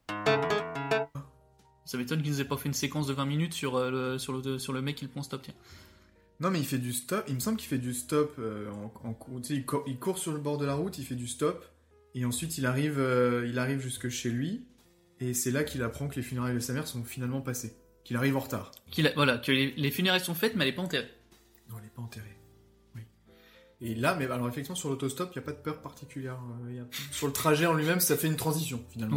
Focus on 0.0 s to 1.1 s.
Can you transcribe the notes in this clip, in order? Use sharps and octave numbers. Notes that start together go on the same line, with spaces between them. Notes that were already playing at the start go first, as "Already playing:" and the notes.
G#2
C#3 A3
E2
G#3
E2
C#3
A3